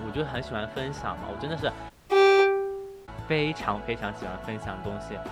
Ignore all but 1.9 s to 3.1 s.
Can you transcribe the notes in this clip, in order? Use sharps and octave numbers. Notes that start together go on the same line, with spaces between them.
G4